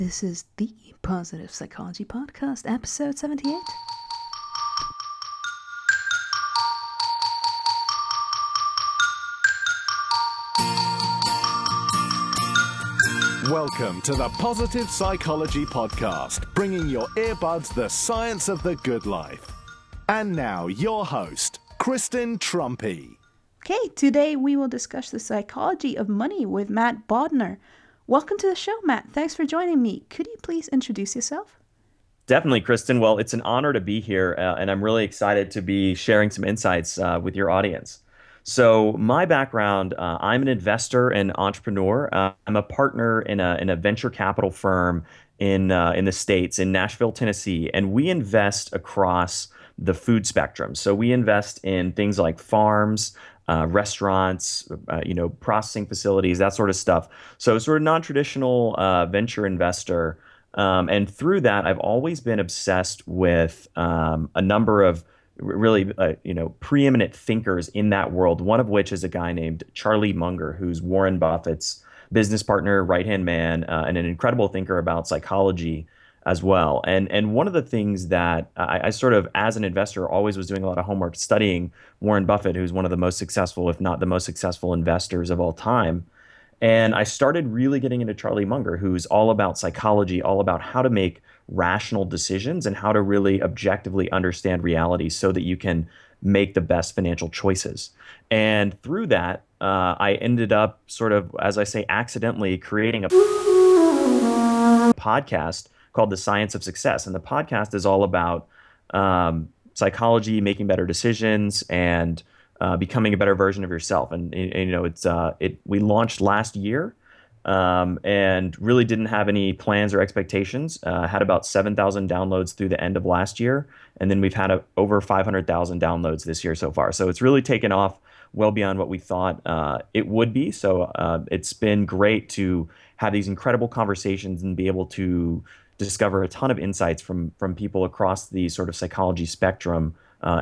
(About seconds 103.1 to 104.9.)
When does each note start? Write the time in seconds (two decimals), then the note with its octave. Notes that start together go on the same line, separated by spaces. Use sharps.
103.11 F#4
103.19 G#4
103.47 F#4
103.77 E4
103.92 C#4
104.06 B3
104.20 A#3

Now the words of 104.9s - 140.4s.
podcast called The Science of Success. And the podcast is all about um, psychology, making better decisions, and uh, becoming a better version of yourself. And, and you know, it's uh, it we launched last year um, and really didn't have any plans or expectations. Uh, had about 7,000 downloads through the end of last year, and then we've had a, over 500,000 downloads this year so far. So it's really taken off well beyond what we thought uh, it would be. So uh, it's been great to have these incredible conversations and be able to discover a ton of insights from from people across the sort of psychology spectrum uh,